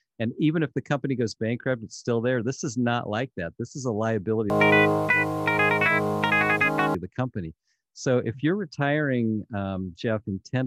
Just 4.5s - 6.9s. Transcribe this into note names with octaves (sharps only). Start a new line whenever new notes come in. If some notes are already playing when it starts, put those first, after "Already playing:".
Already playing: G#2 D#3 G#3
A#4
B4
G#2 D#3 G#3 B4
A#4
G#4
A#4
F#4
G#2 D#3 G#3 E4
A#4
G#4
F#4
G#4
D#3 G#3 C#4 G#4
F#4